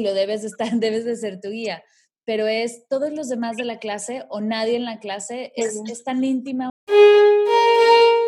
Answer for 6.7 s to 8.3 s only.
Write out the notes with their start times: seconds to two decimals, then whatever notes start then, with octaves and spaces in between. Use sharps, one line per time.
6.90 G#4
7.47 A#4
7.77 A#4